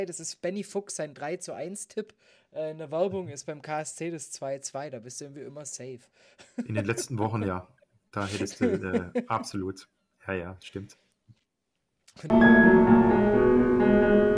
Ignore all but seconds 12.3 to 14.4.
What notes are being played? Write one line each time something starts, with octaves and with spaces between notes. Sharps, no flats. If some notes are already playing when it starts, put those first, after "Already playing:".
Already playing: A#2 F#3 A3
A#2 G#6
F#3
A#2
G#3
B2
B2
G#3
G#3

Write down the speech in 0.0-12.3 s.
Das ist Benny Fuchs sein 3 zu 1-Tipp. Äh, in der Werbung ist beim KSC das 2-2. Da bist du irgendwie immer safe. In den letzten Wochen, ja. Da hättest du äh, absolut. Ja, ja, stimmt. Von